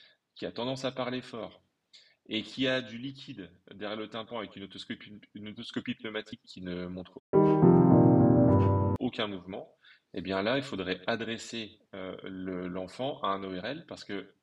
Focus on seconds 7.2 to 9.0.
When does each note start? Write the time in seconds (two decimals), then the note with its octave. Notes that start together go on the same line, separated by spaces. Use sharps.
7.33 D#3 G3
7.62 C3 F3
7.90 A#2 D#3
8.20 A#2
8.37 A#2
8.48 G2